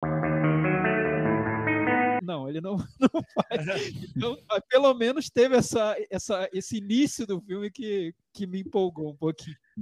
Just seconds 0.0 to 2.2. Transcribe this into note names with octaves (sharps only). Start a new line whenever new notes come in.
D#2
D#2
D#3
F#3
A3
D#2
A2
A2
D#4
B3